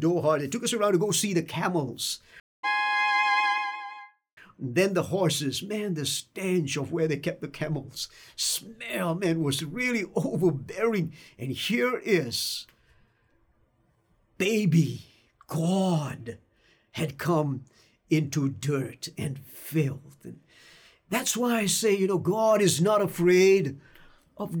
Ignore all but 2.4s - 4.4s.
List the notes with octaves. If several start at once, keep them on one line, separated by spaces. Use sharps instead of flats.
G#5 C6